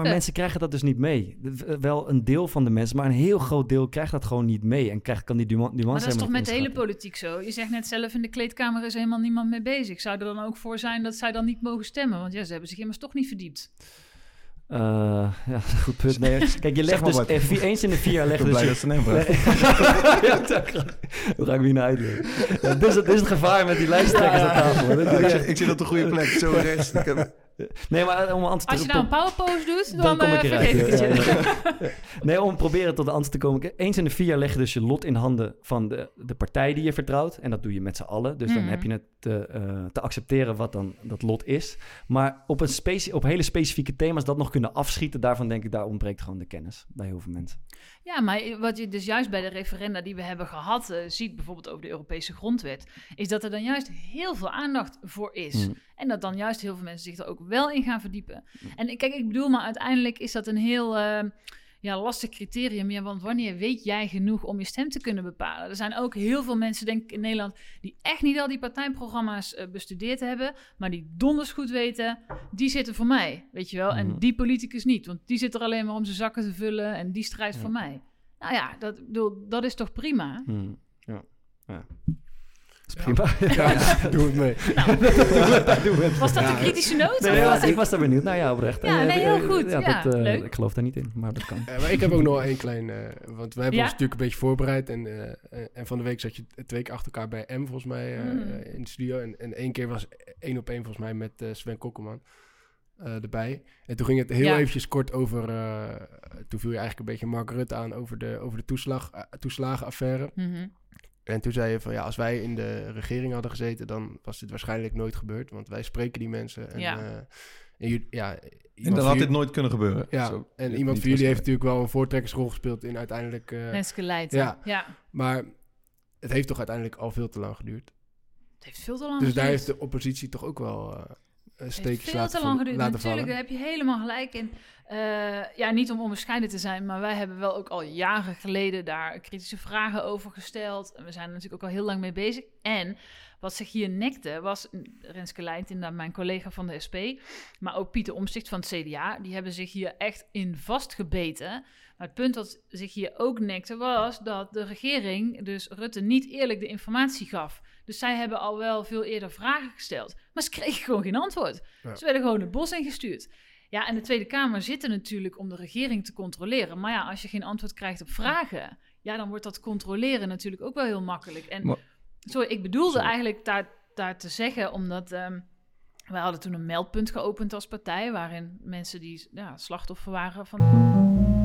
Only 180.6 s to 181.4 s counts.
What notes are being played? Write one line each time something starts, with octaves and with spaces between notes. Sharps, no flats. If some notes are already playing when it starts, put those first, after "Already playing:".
Already playing: A#2 E3
A#3
G3
A#1 G#3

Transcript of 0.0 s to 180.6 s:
maar mensen krijgen dat dus niet mee. Wel een deel van de mensen, maar een heel groot deel krijgt dat gewoon niet mee. En krijgt, kan die nuance Maar dat is toch met de hele politiek zo? Je zegt net zelf, in de kleedkamer is helemaal niemand mee bezig. Zou er dan ook voor zijn dat zij dan niet mogen stemmen? Want ja, ze hebben zich immers toch niet verdiept. Eh, ja, goed punt. Nee, kijk, je Zeg legt maar dus wat. eens in de vier jaar Ik legt ben dus blij je... dat ze vraagt. ja, dat ga ik- Hoe ga ik weer naar uitleggen? Ja, dit, is het, dit is het gevaar met die lijsttrekkers aan tafel. hoor. Ja, ik, zit, ik zit op de goede plek, zo rechts. Ik heb- Nee, maar eh, om antwoord Als je nou een powerpose doet, Dan dan, kom ik eh, eruit. ik Ja, ja, ja. Nee, om proberen tot de antwoord te komen. Eens in de vier jaar leg je dus je lot in handen van de, de partij die je vertrouwt. En dat doe je met z'n allen. Dus dan Mhm. heb je het te, eh, te accepteren wat dan dat lot is. Maar op, een specie- op hele specifieke thema's dat nog kunnen afschieten... daarvan denk ik, daar ontbreekt gewoon de kennis bij heel veel mensen. Ja, maar wat je dus juist bij de referenda die we hebben gehad eh, ziet, bijvoorbeeld over de Europese grondwet, is dat er dan juist heel veel aandacht voor is. Mm. En dat dan juist heel veel mensen zich er ook wel in gaan verdiepen. En kijk, ik bedoel, maar uiteindelijk is dat een heel eh, ja, lastig criterium. Ja, want wanneer weet jij genoeg om je stem te kunnen bepalen? Er zijn ook heel veel mensen, denk ik, in Nederland, die echt niet al die partijprogramma's eh, bestudeerd hebben, maar die donders goed weten, die zitten voor mij, weet je wel. Mhm. En die politicus niet, want die zit er alleen maar om zijn zakken te vullen en die strijdt voor mij. Nou ja, dat, bedoel, dat is toch prima? Hmm. Ja. ja. Is prima. Ja, doe het mee. Was dat Ja. een kritische noot? Nee, was ik was daar benieuwd. Nou ja, oprecht. Ja, Eh, nee, heel goed. Ja, Ja, dat, eh, leuk. Ik geloof daar niet in, maar dat kan. Eh, maar ik heb ook nog één klein... eh, want wij hebben Ja? ons natuurlijk een beetje voorbereid. En, eh, eh, en van de week zat je twee keer achter elkaar bij M, volgens mij, eh, eh, in de studio. En, en één keer was één op één, volgens mij, met eh, Sven Kokkelman eh, erbij. En toen ging het heel Ja. eventjes kort over... eh, toen viel je eigenlijk een beetje Mark Rutte aan over de, over de toeslag, eh, toeslagenaffaire. Mhm. En toen zei je van ja, als wij in de regering hadden gezeten, dan was dit waarschijnlijk nooit gebeurd. Want wij spreken die mensen. En, Ja. eh, en, jullie- ja, En iemand dan had dit jullie- nooit kunnen gebeuren. ja, Zo, en iemand van jullie heeft natuurlijk wel een voortrekkersrol gespeeld in uiteindelijk. eh, Renske Leijten. Ja. ja. maar het heeft toch uiteindelijk al veel te lang geduurd. Het heeft veel te lang dus daar heeft de oppositie toch ook wel eh een Het steekje heeft veel laten, te lang geduurd. Natuurlijk, vallen. daar heb je helemaal gelijk in. Eh, ja, niet om onbescheiden te zijn, maar wij hebben wel ook al jaren geleden daar kritische vragen over gesteld. En we zijn er natuurlijk ook al heel lang mee bezig. En wat zich hier nekte, was Renske Leijt, inderdaad mijn collega van de SP, maar ook Pieter Omsticht van het CDA, die hebben zich hier echt in vastgebeten. Maar het punt wat zich hier ook nekte, was dat de regering, dus Rutte, niet eerlijk de informatie gaf. Dus zij hebben al wel veel eerder vragen gesteld, maar ze kregen gewoon geen antwoord. Ja. Ze werden gewoon het bos ingestuurd. Ja, en de Tweede Kamer zit er natuurlijk om de regering te controleren. Maar ja, als je geen antwoord krijgt op vragen, ja, dan wordt dat controleren natuurlijk ook wel heel makkelijk. En Maar- sorry, ik bedoelde Sorry. eigenlijk daar, daar te zeggen, omdat ehm, We hadden toen een meldpunt geopend als partij, waarin mensen die ja, slachtoffer waren van